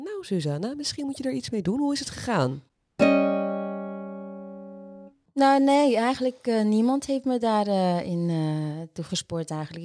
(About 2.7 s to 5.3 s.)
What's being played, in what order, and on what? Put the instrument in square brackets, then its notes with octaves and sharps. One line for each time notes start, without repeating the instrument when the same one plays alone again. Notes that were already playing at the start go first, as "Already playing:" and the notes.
[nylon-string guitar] G3 C#4 D#5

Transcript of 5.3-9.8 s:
Nou, nee, eigenlijk uh, niemand heeft me daarin uh, uh, toe gespoord eigenlijk.